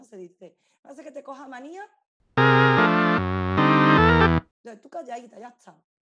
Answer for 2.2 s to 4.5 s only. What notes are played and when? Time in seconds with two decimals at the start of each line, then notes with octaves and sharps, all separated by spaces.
2.37 C3 G#4 A#4
2.77 F3 A3 D4
3.18 F#2
3.57 D3 G3 C4 D#4
3.98 E2 A4
4.09 A#4
4.21 G4 A4